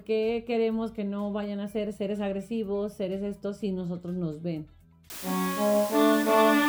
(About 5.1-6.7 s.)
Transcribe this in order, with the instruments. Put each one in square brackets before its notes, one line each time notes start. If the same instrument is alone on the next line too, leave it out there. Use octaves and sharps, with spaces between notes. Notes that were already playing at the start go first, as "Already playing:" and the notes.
[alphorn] F#3 [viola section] C#4
[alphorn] G#3
[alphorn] A3 [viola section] D4
[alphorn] A3 [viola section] D4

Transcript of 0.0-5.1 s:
qué queremos que no vayan a ser seres agresivos, seres estos, si nosotros nos ven?